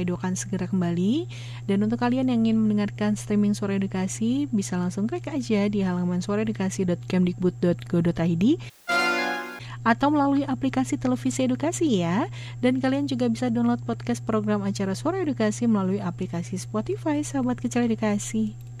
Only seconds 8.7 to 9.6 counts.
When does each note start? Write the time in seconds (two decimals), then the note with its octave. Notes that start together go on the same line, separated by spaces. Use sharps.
8.88 F#3 B3 D4 F4 F5
9.17 G#5